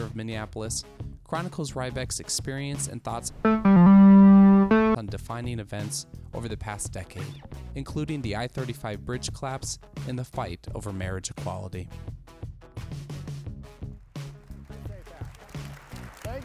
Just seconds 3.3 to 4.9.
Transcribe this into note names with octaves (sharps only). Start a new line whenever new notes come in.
A3
G3
F3
G3
A3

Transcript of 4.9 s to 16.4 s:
on defining events over the past decade, including the I 35 bridge collapse and the fight over marriage equality. Thank